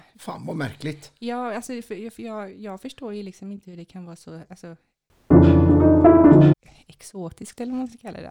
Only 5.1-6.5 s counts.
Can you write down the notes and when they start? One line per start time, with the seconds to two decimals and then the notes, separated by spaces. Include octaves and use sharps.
5.30 F2 C#3 E3 D4
5.69 D4
5.80 D#4
6.04 E4
6.24 D4
6.29 D3 F3 D#4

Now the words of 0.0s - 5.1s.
Fan vad märkligt. Ja, alltså, för jag, jag förstår ju liksom inte hur det kan vara så alltså,